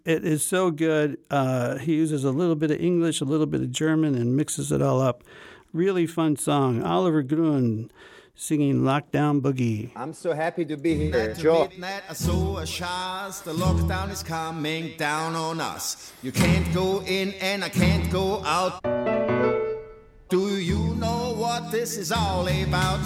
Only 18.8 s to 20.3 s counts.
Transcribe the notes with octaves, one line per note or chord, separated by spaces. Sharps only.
B2 D5
A3 E5
D5
B2
B4
A4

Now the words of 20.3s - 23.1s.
Do you know what this is all about?